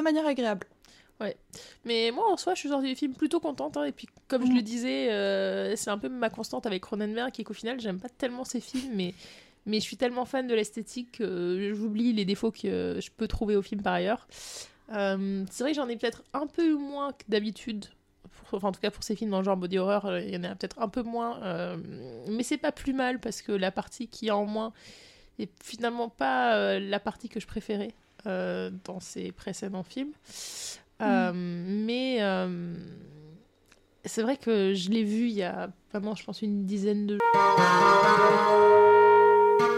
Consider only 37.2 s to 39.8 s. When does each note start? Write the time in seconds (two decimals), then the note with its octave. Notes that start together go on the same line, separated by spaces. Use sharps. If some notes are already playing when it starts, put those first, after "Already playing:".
Already playing: A#4
37.34 G3
37.57 F3
37.80 G3
38.03 G#3
38.17 G3
38.27 G#3 A#4
39.59 A#3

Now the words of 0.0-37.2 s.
manière agréable Mais moi en soi je suis sortie du film plutôt contente hein, et puis comme je Mhm. le disais euh, c'est un peu ma constante avec Cronenberg qui qu'au final j'aime pas tellement ses films mais mais je suis tellement fan de l'esthétique que j'oublie les défauts que je peux trouver au film par ailleurs. Euh, c'est vrai que j'en ai peut-être un peu eu moins que d'habitude enfin, en tout cas pour ces films dans le genre body horror, euh, il y en a peut-être un peu moins, euh, mais c'est pas plus mal parce que la partie qui a en moins est finalement pas euh, la partie que je préférais dans ces précédents films. Euh, Mais c'est vrai que je l'ai vu il y a vraiment, je pense, une dizaine de